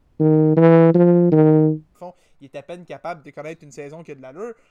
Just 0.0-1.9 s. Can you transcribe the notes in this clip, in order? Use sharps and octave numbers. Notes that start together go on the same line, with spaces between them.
D#3
E3
F3
D#3